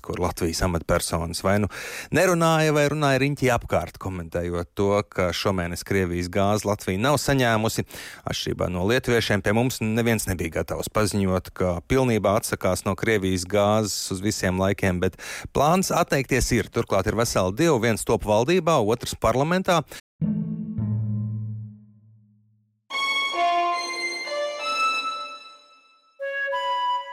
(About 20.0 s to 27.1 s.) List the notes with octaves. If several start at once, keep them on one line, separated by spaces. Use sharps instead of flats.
E3 G#3 A3
A2 G#3
C#6
F4
C7
D5
E6
C#5
B5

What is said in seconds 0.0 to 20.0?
kur Latvijas amatpersonas vai nu nerunāja, vai runāja riņķī apkārt, komentējot to, ka šomēnes Krievijas gāzi Latvija nav saņēmusi. Atšķirībā no lietuviešiem pie mums neviens nebija gatavs paziņot, ka pilnībā atsakās no Krievijas gāzes uz visiem laikiem, bet plāns atteikties ir. Turklāt ir veseli divi, viens top valdībā, otrs parlamentā,